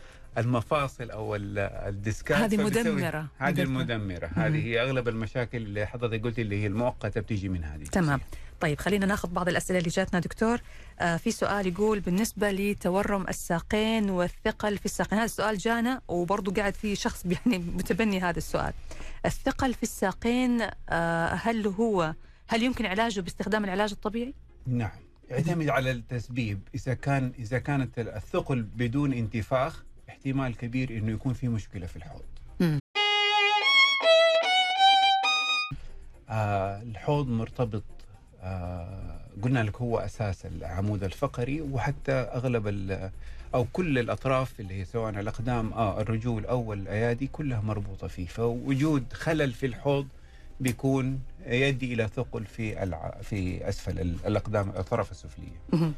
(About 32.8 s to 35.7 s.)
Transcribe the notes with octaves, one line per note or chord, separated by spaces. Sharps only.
G#4
C#6
E5
F#5
G5
D#6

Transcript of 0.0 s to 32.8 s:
المفاصل أو الديسكات هذه مدمرة هذه المدمرة. هذه هي أغلب المشاكل اللي حضرتك قلت اللي هي المؤقتة بتيجي من هذه. تمام. طيب خلينا ناخذ بعض الأسئلة اللي جاتنا دكتور. آه في سؤال يقول بالنسبة لتورم الساقين والثقل في الساقين هذا السؤال جانا وبرضه قاعد في شخص يعني متبني هذا السؤال. الثقل في الساقين آه هل هو هل يمكن علاجه باستخدام العلاج الطبيعي؟ نعم. يعتمد على التسبيب. إذا كان إذا كانت الثقل بدون انتفاخ احتمال كبير إنه يكون في مشكلة في الحوض.